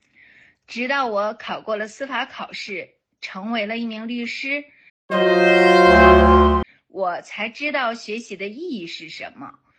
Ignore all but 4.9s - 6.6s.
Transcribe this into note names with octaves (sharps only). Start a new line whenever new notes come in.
F#3 F4 C5 D#5
D2 C6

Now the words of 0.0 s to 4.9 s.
直到我考过了司法考试，成为了一名律师，